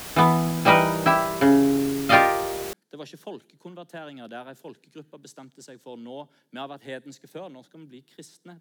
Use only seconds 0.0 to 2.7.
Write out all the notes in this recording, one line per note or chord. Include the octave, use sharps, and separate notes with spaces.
E3 B3
E3 G3 D#4 A#4 B4
E4 G4 E5
C#3
F4 G4 A#4 D5 D#5 F5